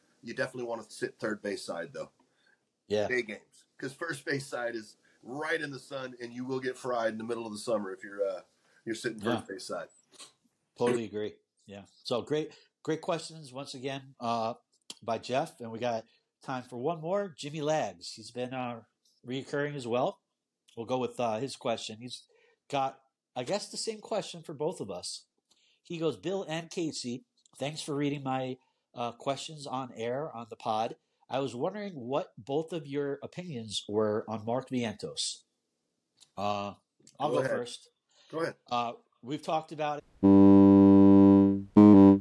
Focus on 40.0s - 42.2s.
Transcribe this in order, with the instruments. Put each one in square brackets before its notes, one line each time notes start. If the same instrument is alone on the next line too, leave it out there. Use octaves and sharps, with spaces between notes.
[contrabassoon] G2
G#2
G2